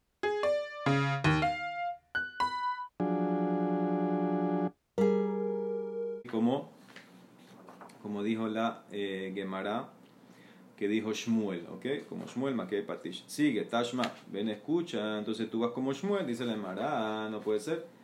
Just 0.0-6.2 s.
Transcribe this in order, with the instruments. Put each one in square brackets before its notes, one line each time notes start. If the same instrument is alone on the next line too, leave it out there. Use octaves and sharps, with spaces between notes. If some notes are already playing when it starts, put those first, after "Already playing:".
[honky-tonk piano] G#4
D5
C#3
D#2
F5
F#6
B5
[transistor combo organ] F3 F#3 D4 G#4
[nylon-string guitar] G3 G#4 [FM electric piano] A#4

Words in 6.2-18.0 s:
Como, como dijo la eh, Gemara que dijo Shmuel, ¿ok? Como Shmuel, Make Bepatish. Sigue, Tashma, ven, escucha. Entonces tú vas como Shmuel, dice la Gemara, no puede ser.